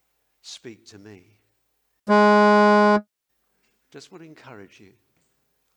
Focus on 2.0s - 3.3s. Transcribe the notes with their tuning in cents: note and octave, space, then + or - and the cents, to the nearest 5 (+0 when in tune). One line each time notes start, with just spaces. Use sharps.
G#3 +5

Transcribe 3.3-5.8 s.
Just want to encourage you.